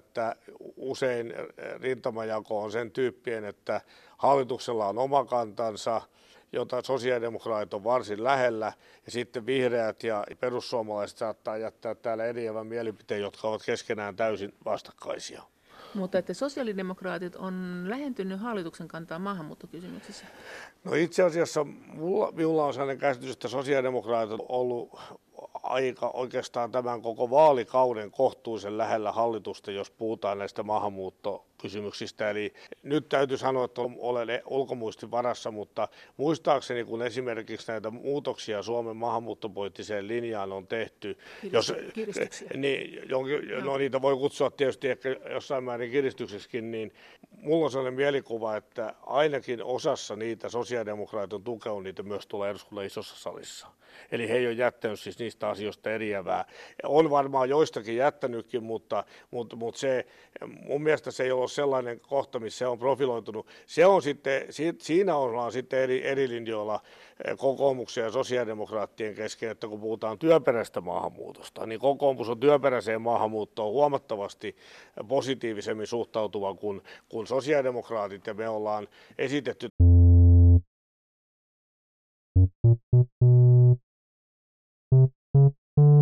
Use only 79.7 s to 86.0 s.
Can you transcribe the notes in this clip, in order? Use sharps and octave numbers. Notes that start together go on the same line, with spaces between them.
F2
F#2
A#2
B2
B2
C3
C#3
D3